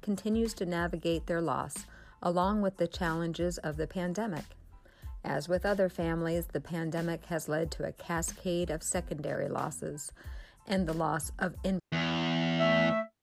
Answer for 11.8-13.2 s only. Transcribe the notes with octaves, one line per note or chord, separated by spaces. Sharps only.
E2
A3 E5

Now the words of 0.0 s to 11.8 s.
continues to navigate their loss along with the challenges of the pandemic. As with other families, the pandemic has led to a cascade of secondary losses and the loss of in